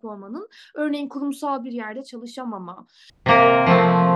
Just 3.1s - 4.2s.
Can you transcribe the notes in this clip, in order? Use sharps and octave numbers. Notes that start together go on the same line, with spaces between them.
C3 A#3 A#4
F3 A3 C4